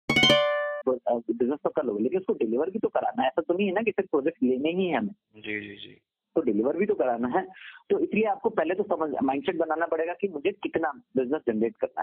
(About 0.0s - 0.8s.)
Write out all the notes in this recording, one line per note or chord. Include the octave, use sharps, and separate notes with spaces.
C#6
F#5
C6
D5